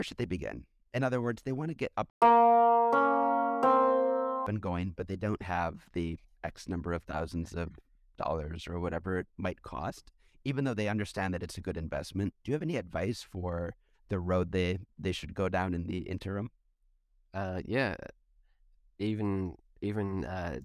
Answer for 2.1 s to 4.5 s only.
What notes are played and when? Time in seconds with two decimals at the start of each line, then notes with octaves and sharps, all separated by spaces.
2.22 A#3
2.92 C#4
3.63 C4